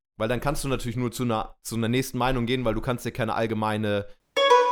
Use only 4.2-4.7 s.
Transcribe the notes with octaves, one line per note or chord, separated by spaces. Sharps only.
C#5
B4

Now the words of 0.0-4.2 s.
weil dann kannst du natürlich nur zu einer, zu einer nächsten Meinung gehen, weil du kannst dir keine allgemeine.